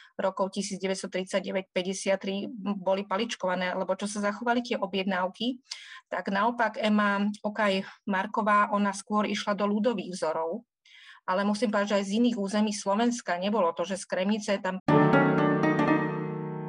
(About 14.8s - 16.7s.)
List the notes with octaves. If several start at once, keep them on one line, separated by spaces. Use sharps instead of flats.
D#3 F#3 A3 D4
C#4
D4
D#4
D4
D#4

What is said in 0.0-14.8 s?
rokov 1939-53 boli paličkované, lebo čo sa zachovali tie objednávky, tak naopak Ema Okaj Marková, ona skôr išla do ľudových vzorov, ale musím povedať, že aj z iných území Slovenska nebolo to, že z Kremnice tam